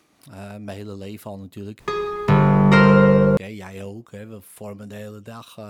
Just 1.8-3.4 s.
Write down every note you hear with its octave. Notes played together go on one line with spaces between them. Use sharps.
G#4
G1
A#4 C5 F6